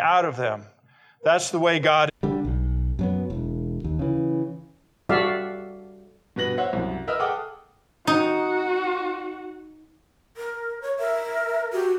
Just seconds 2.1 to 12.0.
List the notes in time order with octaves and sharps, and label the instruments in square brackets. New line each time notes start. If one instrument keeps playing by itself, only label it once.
[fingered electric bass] D3 G3
B1
F#2 F#3 B3
E1
D#2
C#3 E3
[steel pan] G3 F#4 A4 D5 E5 F5
[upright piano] G2 B2 B3 B4 A#6 F#7
C5 C#5 E5 F#5
C2 F#2
A#4 B4 D#5 E5 E6 F6
G#4 A4 F#5 G5 D6 D#6
[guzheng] D#4 [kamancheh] F#4
[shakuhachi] A#4
C#5
[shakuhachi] A#4 [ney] E5
[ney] F#4 [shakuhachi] G4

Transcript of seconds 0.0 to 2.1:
out of them. That's the way God